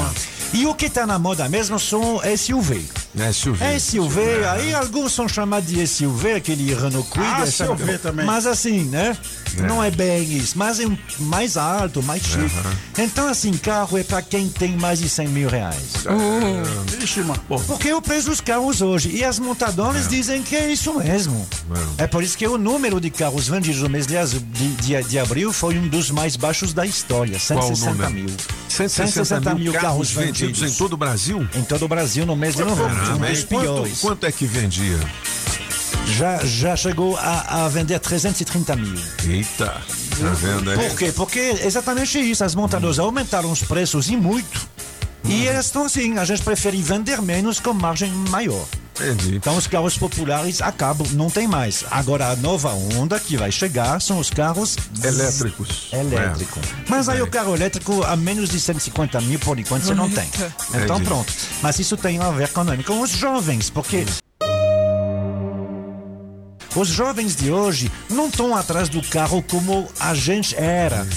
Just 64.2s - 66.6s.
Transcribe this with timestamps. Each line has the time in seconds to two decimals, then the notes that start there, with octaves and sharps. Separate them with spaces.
64.41 G2 G3 D#5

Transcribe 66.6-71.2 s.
os jovens de hoje não estão atrás do carro como a gente era.